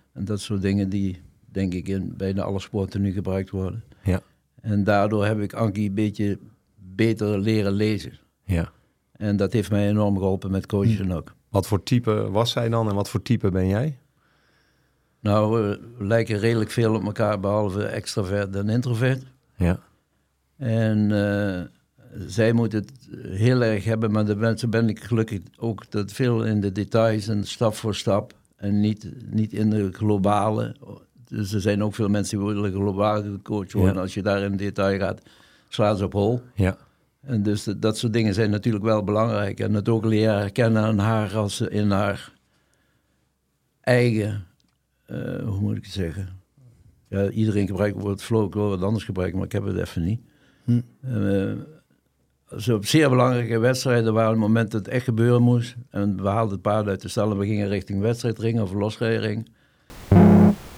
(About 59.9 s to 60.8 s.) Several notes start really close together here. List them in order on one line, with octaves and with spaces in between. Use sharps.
G2 F3 G#3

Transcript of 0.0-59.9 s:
En dat soort dingen die, denk ik, in bijna alle sporten nu gebruikt worden. Ja. En daardoor heb ik Ankie een beetje beter leren lezen. ja. En dat heeft mij enorm geholpen met coachen ook. Wat voor type was zij dan en wat voor type ben jij? Nou, we lijken redelijk veel op elkaar, behalve extravert en introvert. Ja. En eh, zij moet het heel erg hebben, maar de mensen ben ik gelukkig ook dat veel in de details en stap voor stap. En niet, niet in de globale. Dus er zijn ook veel mensen die willen globaal coach worden. Ja. Als je daar in detail gaat, slaan ze op hol. Ja. En dus dat, soort dingen zijn natuurlijk wel belangrijk. En het ook leren herkennen aan haar als ze in haar eigen, eh, hoe moet ik het zeggen? Ja, iedereen gebruikt het woord flow, ik wil wat anders gebruiken, maar ik heb het even niet. Hm. Zo op zeer belangrijke wedstrijden waar het moment dat het echt gebeuren moest. En we haalden het paard uit de stal en we gingen richting wedstrijdring of losrijring.